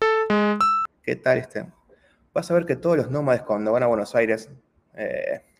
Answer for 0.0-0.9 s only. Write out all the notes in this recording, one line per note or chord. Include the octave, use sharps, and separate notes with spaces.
A4
G#3
E6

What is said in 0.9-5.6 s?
qué tal este. Vas a ver que todos los nómades cuando van a Buenos Aires eh,